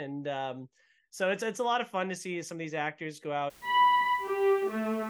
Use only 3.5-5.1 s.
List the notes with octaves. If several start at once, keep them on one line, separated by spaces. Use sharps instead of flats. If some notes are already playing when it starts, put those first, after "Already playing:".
B5
G4
A3